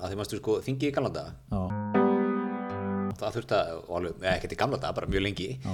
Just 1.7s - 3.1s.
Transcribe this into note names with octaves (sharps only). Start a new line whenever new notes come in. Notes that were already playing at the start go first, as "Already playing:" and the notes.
Already playing: G#2
G3 B3
G2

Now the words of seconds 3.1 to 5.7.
það þurfti að, alveg, ekkert í gamla daga, bara mjög lengi,